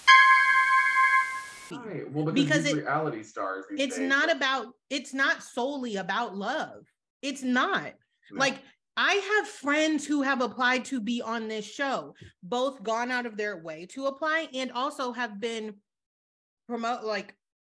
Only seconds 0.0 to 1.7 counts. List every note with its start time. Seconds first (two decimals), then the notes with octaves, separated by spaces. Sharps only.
0.08 C6 G6 G#6 C7 C#7